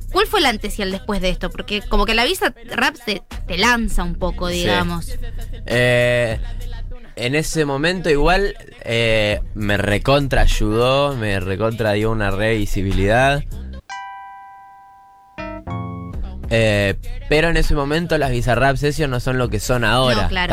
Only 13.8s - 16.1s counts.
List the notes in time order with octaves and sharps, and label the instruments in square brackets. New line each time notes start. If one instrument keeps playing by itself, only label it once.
[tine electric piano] G5 B5
[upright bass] G1 [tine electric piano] D#4 E5
[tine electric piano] F2 C#6 [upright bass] A2 C4